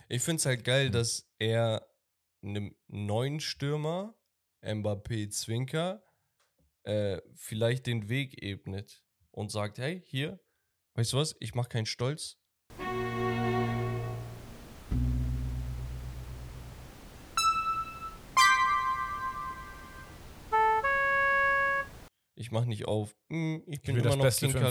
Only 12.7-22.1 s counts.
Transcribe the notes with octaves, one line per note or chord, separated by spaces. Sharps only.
A#1 A#2 A#3 F#4
B1 C3
E6
C6 D6 G6 B6
A4
C#5